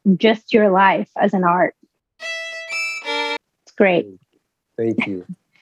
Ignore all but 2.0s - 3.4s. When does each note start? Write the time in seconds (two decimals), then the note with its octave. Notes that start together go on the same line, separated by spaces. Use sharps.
2.20 E5
2.68 E6 D7
3.04 D4 A#4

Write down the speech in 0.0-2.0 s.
just your life as an art.